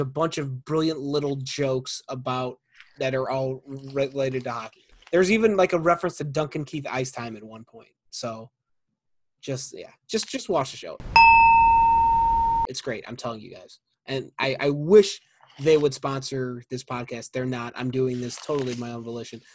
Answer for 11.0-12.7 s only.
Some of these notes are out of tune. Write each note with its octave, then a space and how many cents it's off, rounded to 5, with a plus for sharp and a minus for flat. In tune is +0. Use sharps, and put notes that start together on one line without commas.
A#5 -30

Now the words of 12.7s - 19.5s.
It's great. I'm telling you guys. And I, I wish they would sponsor this podcast. They're not. I'm doing this totally my own volition.